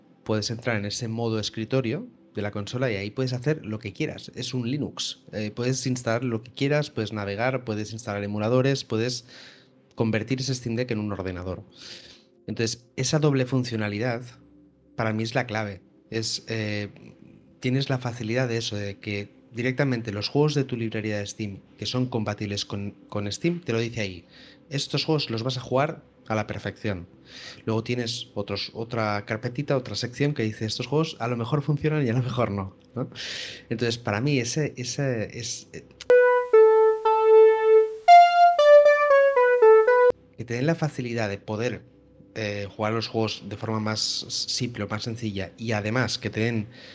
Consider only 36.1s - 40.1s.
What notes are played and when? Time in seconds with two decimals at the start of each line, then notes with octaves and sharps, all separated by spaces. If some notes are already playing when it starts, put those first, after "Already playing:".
Already playing: B4
36.53 A4
37.05 A4
38.08 F5
38.59 D5
38.85 D5
39.10 C#5
39.36 B4
39.62 A4
39.87 B4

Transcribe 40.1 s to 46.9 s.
que te den la facilidad de poder eh, jugar los juegos de forma más simple, más sencilla, y además que te den,